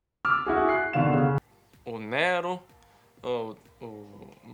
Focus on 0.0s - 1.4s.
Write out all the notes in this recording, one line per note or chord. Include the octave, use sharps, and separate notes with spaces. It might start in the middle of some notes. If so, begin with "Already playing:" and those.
D6 E6 F6
E4 F#4 G#4
F#6 C7
B2 D3 D#3 F5 E7
C#3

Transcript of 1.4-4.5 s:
o Nero, o, o